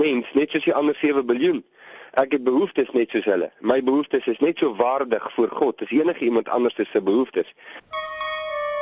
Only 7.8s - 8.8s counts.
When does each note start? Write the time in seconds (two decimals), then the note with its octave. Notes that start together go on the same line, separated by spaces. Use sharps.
7.93 D#5 C#6
8.21 C#6
8.48 D5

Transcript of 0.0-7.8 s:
mens net soos die ander 7 miljard ek het behoeftes net soos hulle. My behoeftes is net so waardig voor God as enige iemand anders se behoeftes.